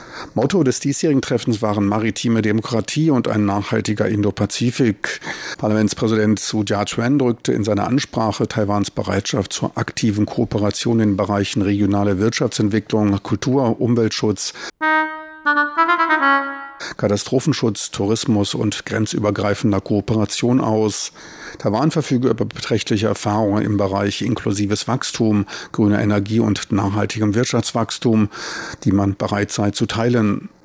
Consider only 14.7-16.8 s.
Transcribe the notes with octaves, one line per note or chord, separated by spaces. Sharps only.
D#4
D4
D4
E4
F4
E4
D#4
C#4